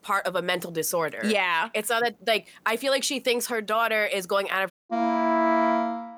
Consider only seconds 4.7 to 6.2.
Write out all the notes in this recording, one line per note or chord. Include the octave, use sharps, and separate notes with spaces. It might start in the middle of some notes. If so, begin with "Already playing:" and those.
A#3 E4